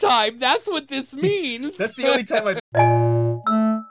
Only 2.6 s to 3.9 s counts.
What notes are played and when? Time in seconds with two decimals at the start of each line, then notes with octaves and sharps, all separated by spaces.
2.75 A#2 D5 D#5 G#5
3.47 A3 E6